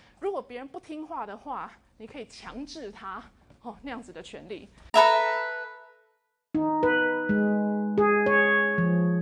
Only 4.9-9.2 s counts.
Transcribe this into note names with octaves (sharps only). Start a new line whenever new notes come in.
A4 B4 E5 A#5
D#4
B4
G#3
G#4
C#5
F3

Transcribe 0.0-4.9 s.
如果别人不听话的话，你可以强制他哦那样子的权利，